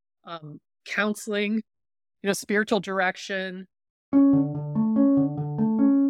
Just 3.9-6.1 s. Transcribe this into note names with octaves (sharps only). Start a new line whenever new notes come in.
C#4
D3
D3
A3
C#4
D3
D3
A3
C#4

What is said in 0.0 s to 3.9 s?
um, counseling, you know, spiritual direction.